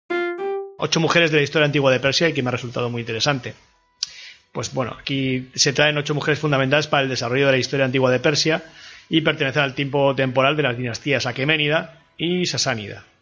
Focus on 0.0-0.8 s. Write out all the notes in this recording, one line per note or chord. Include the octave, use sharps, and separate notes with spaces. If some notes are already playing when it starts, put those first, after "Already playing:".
F4
G4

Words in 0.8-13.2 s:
Ocho mujeres de la historia antigua de Persia y que me ha resultado muy interesante. Pues bueno, aquí se traen ocho mujeres fundamentales para el desarrollo de la historia antigua de Persia y pertenecen al tiempo temporal de las dinastías Aqueménida y Sasánida.